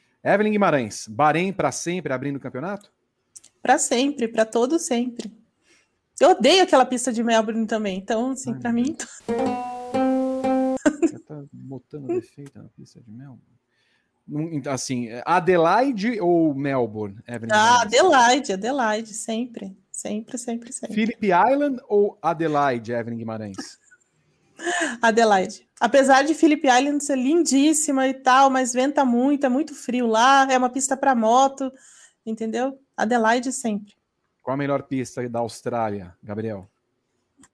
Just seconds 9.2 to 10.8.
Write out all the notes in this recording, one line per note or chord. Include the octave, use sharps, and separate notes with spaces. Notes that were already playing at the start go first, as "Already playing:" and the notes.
A#3
C4
B3
C4
C4